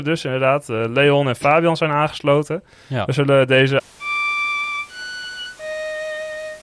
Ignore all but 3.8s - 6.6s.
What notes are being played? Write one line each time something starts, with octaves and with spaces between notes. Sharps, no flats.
D6
F#6
D#5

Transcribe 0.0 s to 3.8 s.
dus inderdaad. Leon en Fabian zijn aangesloten. Ja, We zullen deze